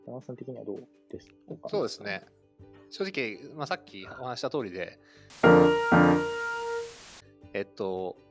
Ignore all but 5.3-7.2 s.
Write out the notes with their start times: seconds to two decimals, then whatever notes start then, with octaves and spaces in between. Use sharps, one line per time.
5.43 F2 D3 F3 A#4
5.92 F2 D3 F3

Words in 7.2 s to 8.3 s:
えっと、